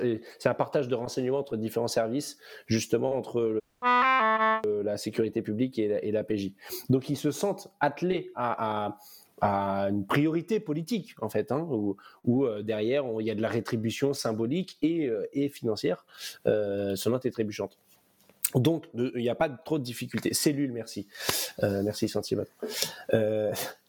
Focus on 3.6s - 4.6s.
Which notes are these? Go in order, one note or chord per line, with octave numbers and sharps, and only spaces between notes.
B3
C4
A3
A3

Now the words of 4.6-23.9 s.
la sécurité publique et la, et la PJ. Donc ils se sentent attelés à, une priorité politique, en fait, hein, où, euh, derrière il y a de la rétribution symbolique et, euh, financière, euh, sonnante et trébuchante. Donc, il n'y a pas trop de difficultés. Cellule, merci. Euh, merci, Sentiment.